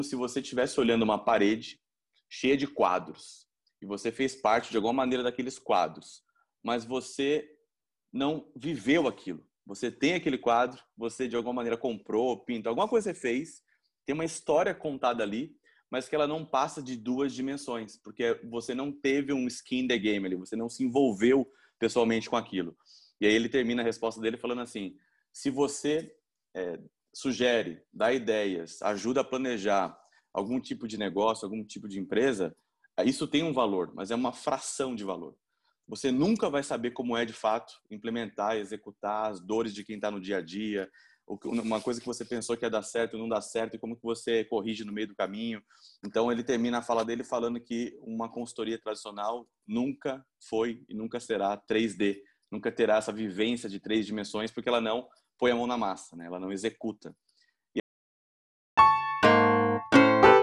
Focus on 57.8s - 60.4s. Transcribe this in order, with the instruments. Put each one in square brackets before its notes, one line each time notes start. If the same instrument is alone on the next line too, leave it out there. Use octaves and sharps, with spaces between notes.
[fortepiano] A5 C#6
[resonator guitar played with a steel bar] G#2 A#3
A2 C#4 C5
[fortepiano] G4 A4 B4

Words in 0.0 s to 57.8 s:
se você estivesse olhando uma parede cheia de quadros. e você fez parte de alguma maneira daqueles quadros, mas você não viveu aquilo. Você tem aquele quadro, você de alguma maneira comprou, pintou, alguma coisa você fez, tem uma história contada ali, mas que ela não passa de duas dimensões, porque você não teve um skin the game ali, você não se envolveu pessoalmente com aquilo. E aí ele termina a resposta dele falando assim: se você é, sugere, dá ideias, ajuda a planejar algum tipo de negócio, algum tipo de empresa, isso tem um valor, mas é uma fração de valor. Você nunca vai saber como é de fato implementar, executar as dores de quem está no dia a dia, uma coisa que você pensou que ia dar certo não dá certo e como que você corrige no meio do caminho. Então ele termina a fala dele falando que uma consultoria tradicional nunca foi e nunca será 3D, nunca terá essa vivência de três dimensões porque ela não põe a mão na massa, né? Ela não executa. E